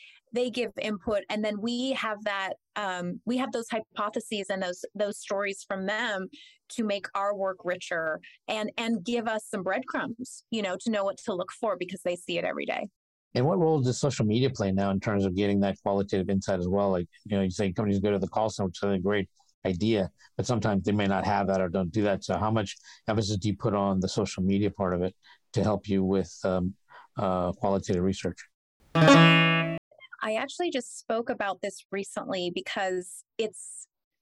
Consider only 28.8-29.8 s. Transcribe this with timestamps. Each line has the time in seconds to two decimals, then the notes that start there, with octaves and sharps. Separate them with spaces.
28.95 E3
29.01 D#3
29.08 C#4
29.14 E3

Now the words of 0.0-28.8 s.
they give input and then we have that um, we have those hypotheses and those those stories from them to make our work richer and and give us some breadcrumbs you know to know what to look for because they see it every day. And what role does social media play now in terms of getting that qualitative insight as well? Like you know you say companies go to the call center which is a great idea but sometimes they may not have that or don't do that. So how much emphasis do you put on the social media part of it to help you with um, uh, qualitative research?